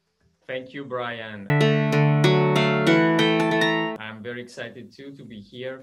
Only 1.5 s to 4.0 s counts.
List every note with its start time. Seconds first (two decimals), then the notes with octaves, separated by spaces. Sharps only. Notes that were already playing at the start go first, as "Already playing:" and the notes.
Already playing: D3 E5
1.61 A3
1.92 D3
2.24 F#3
2.56 A3 F5
2.87 E3 F#5
3.19 A3 G5
3.40 A5
3.51 A3
3.61 A#5